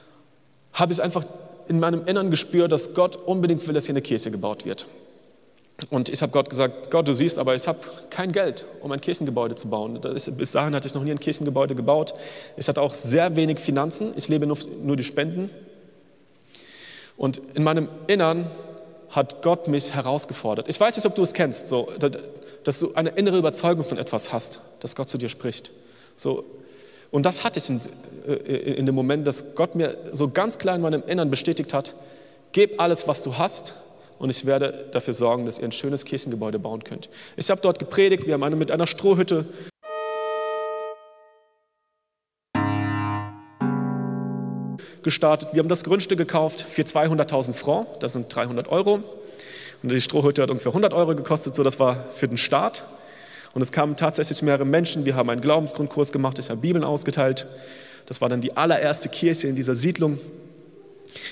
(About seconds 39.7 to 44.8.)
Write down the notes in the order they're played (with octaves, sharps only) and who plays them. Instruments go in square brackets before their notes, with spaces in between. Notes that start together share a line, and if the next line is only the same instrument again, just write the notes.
[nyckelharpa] A4 D#5
[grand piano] G#2 C#3
[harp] C#3 G3 B3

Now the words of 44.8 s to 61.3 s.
gestartet, wir haben das Grundstück gekauft für 200.000 Francs, das sind 300 Euro. Und die Strohhütte hat ungefähr 100 Euro gekostet, so das war für den Start. Und es kamen tatsächlich mehrere Menschen. Wir haben einen Glaubensgrundkurs gemacht, ich habe Bibeln ausgeteilt. Das war dann die allererste Kirche in dieser Siedlung.